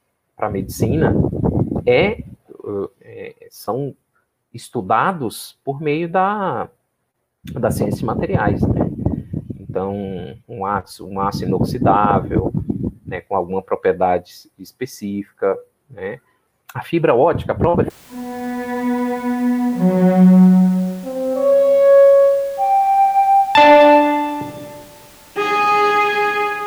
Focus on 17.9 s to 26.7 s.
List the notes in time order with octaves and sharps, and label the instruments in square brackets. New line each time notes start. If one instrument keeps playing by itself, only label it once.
[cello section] B3
F#3
[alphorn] C4
C#5
[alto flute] G5
[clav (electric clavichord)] D4 A5
[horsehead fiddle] G#4